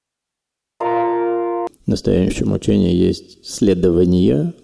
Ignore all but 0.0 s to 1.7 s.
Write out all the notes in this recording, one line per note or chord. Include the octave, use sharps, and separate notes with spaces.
F4 A#4 F5 A#5